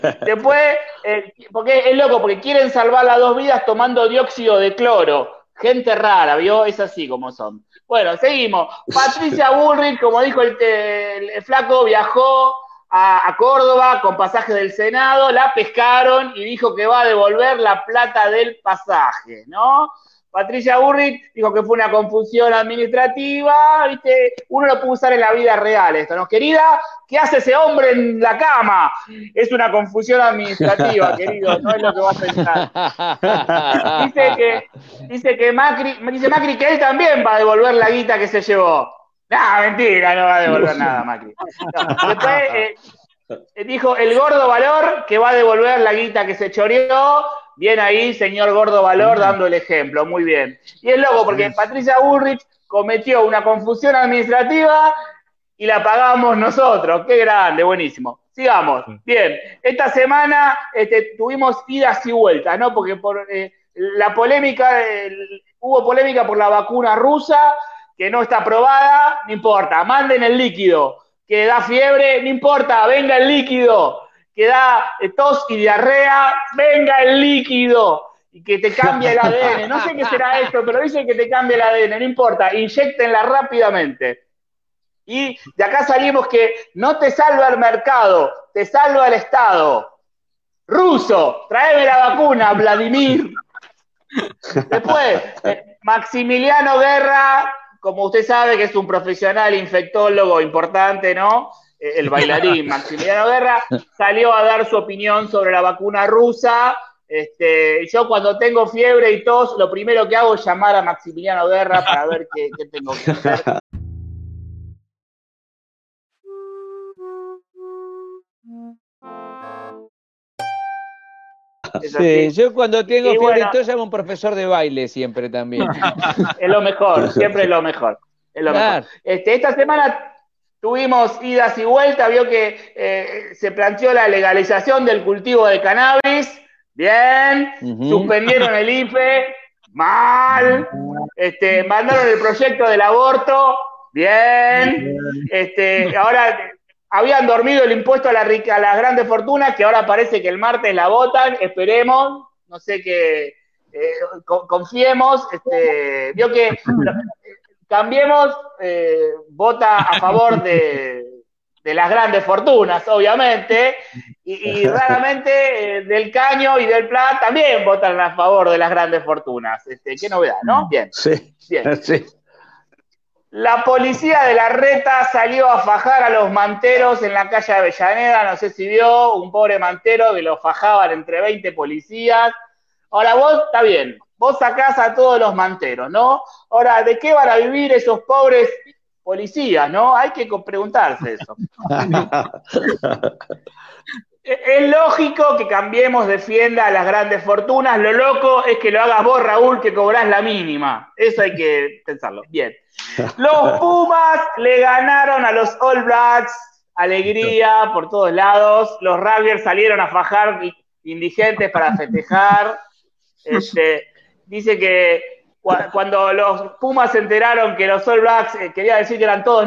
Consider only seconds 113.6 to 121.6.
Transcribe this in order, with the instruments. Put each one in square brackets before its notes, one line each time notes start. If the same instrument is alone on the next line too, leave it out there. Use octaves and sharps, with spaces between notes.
[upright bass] A1 E2
[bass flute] G4
F#4
F#4
A#3
[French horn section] F3 A3 A#3 [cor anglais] C4
[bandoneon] A2 A#3 C#5 [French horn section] A3 E4 A4
[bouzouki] G5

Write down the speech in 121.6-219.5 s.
Sí, yo cuando tengo fiebre y tos llamo a un profesor de baile siempre también. Es lo mejor, siempre es lo mejor. Este, esta semana tuvimos idas y vueltas, vio que eh, se planteó la legalización del cultivo de cannabis. Bien, suspendieron el IFE, mal. Este, mandaron el proyecto del aborto, bien. Este, ahora habían dormido el impuesto a, la, a las grandes fortunas, que ahora parece que el martes la votan, esperemos, no sé qué, eh, confiemos. Este, vio que cambiemos, eh, vota a favor de, de las grandes fortunas, obviamente, y, raramente eh, del Caño y del Plat también votan a favor de las grandes fortunas. Este, qué novedad, ¿no? Bien. Sí. Bien. Sí. La policía de la reta salió a fajar a los manteros en la calle Avellaneda, no sé si vio, un pobre mantero que lo fajaban entre 20 policías. Ahora vos, está bien, vos sacás a todos los manteros, ¿no? Ahora, ¿de qué van a vivir esos pobres policías, ¿no? Hay que preguntarse eso. es lógico que Cambiemos defienda a las grandes fortunas. Lo loco es que lo hagas vos, Raúl, que cobrás la mínima. Eso hay que pensarlo. Bien. Los Pumas le ganaron a los All Blacks. Alegría por todos lados. Los Rugbyers salieron a fajar indigentes para festejar. Este, dice que cuando los Pumas se enteraron que los All Blacks eh, quería decir que eran todos